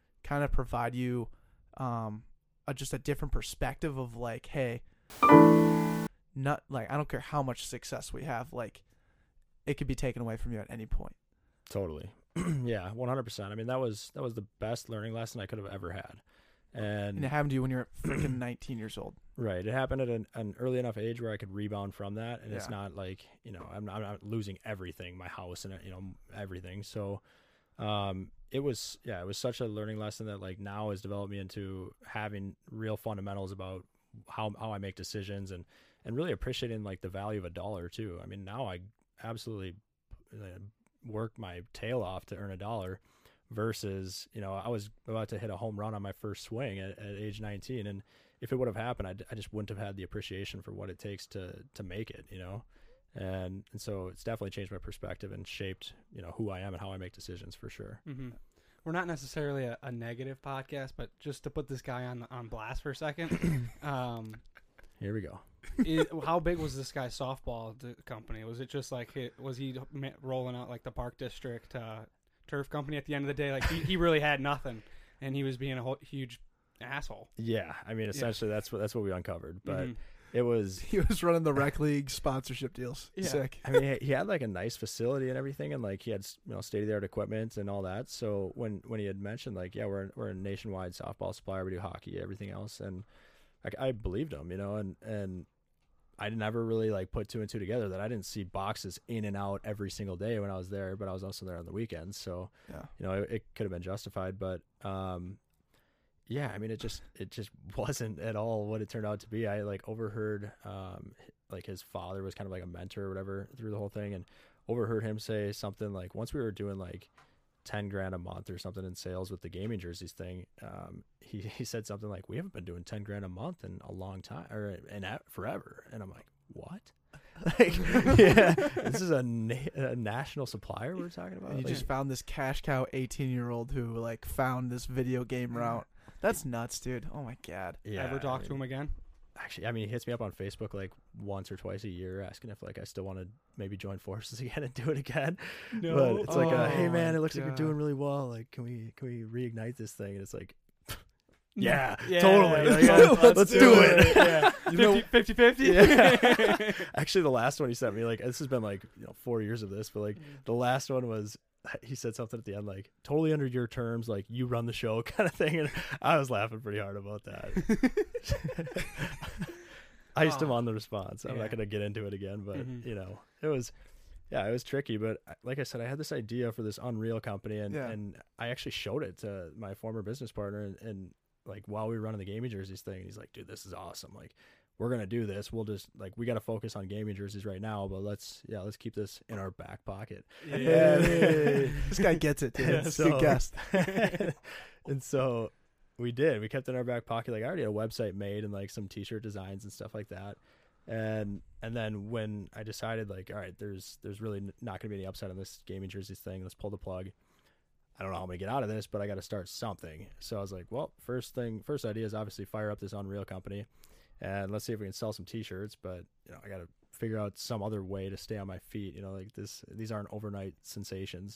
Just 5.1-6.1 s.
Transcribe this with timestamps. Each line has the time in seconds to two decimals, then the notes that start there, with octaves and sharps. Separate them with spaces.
5.23 D6
5.29 E3 A3 D4 B5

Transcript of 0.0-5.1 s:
kind of provide you um a, just a different perspective of like hey